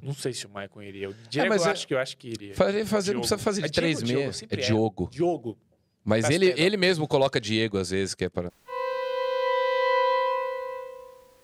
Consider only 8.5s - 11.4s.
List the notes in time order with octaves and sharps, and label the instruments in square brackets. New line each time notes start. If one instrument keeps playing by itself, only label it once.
[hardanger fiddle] B4 C5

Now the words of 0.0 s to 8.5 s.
Não sei se o Maicon iria. O Diego mas eu é- acho que eu acho que iria. Fazer, fazer, não Diogo. precisa fazer de É três Diogo? meses. É Sempre é. Diogo. Diogo. Mas Peço ele, perdão. ele mesmo coloca Diego às vezes, que é para.